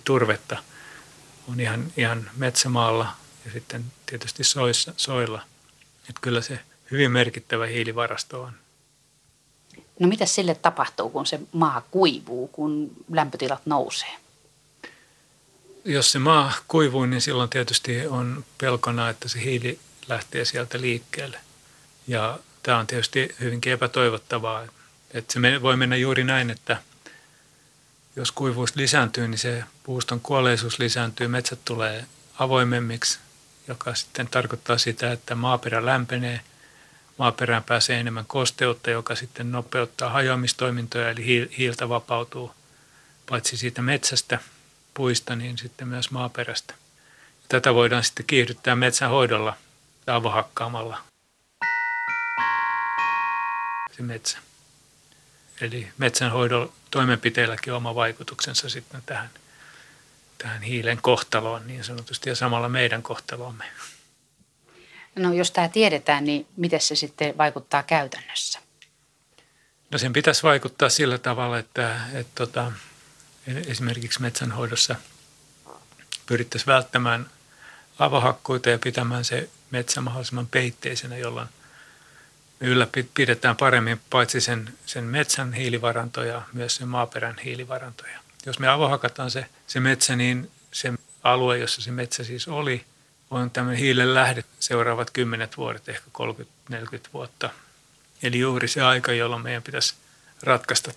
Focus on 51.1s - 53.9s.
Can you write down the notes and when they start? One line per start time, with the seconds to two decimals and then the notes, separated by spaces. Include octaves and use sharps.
51.62 A#5 F#6 A#6 B6
52.08 F6 D7
52.38 A#5 C6 C#6 G#6 A#6
52.98 A#5 C#6 A#6 D#7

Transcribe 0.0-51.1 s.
turvetta, on ihan, ihan metsämaalla ja sitten tietysti soissa, soilla. Että kyllä se hyvin merkittävä hiilivarasto on. No mitä sille tapahtuu, kun se maa kuivuu, kun lämpötilat nousee? Jos se maa kuivuu, niin silloin tietysti on pelkona, että se hiili lähtee sieltä liikkeelle. Ja tämä on tietysti hyvinkin epätoivottavaa, että se voi mennä juuri näin, että jos kuivuus lisääntyy, niin se puuston kuolleisuus lisääntyy, metsät tulee avoimemmiksi, joka sitten tarkoittaa sitä, että maaperä lämpenee, maaperään pääsee enemmän kosteutta, joka sitten nopeuttaa hajoamistoimintoja, eli hiiltä vapautuu paitsi siitä metsästä, puista, niin sitten myös maaperästä. Tätä voidaan sitten kiihdyttää metsänhoidolla avohakkaamalla